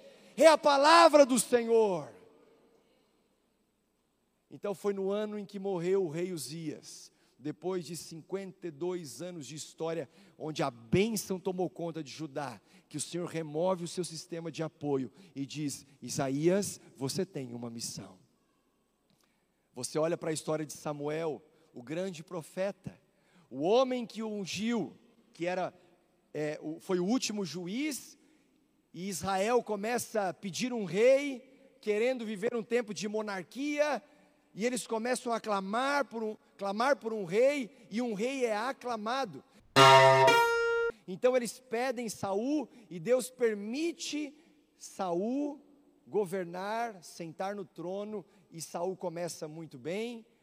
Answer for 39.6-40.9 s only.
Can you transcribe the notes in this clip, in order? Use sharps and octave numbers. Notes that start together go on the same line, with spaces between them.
C3
A#4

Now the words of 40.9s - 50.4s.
Então eles pedem Saul, e Deus permite Saul governar, sentar no trono, e Saul começa muito bem,